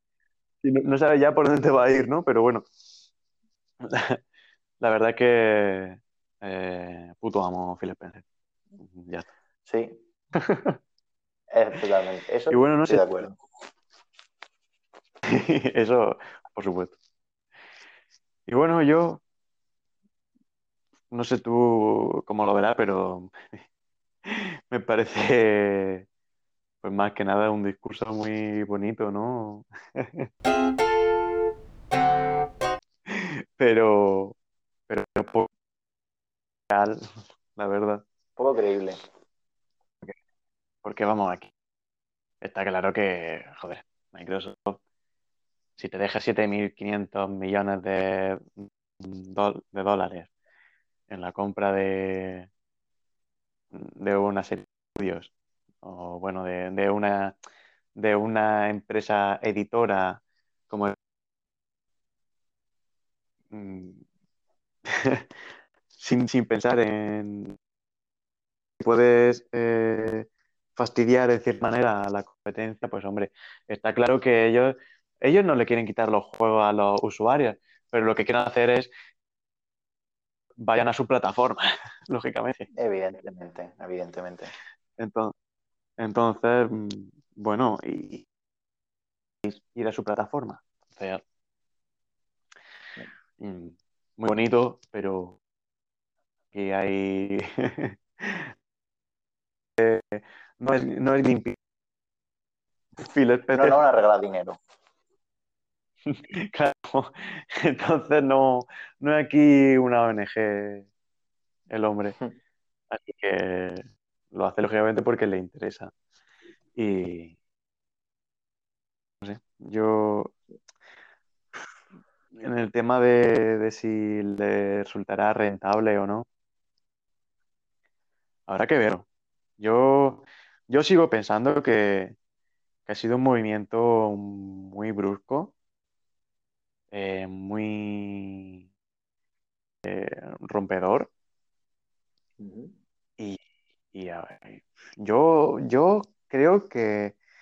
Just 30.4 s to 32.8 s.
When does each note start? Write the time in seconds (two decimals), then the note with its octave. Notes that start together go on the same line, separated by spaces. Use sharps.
30.45 C4 F4 G#4 E5
30.78 F4 A4 F5
31.91 D3 F#3 C4 F#5
32.61 D#4 F#4 C5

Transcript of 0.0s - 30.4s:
Y no, no sabes ya por dónde te va a ir, ¿no? Pero bueno, la, la verdad que eh, puto amo Phil Spencer. Ya está. Sí. Totalmente. Eso Y bueno, no estoy sé. de acuerdo. Eso, por supuesto. Y bueno, yo no sé tú cómo lo verás, pero me parece, pues más que nada, un discurso muy bonito, ¿no?